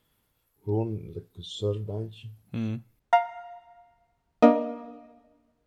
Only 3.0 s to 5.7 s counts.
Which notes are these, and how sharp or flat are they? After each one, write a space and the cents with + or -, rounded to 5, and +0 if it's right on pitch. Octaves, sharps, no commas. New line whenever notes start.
F5 +10 A#5 +0
A#3 +25 D4 +0 D#5 +0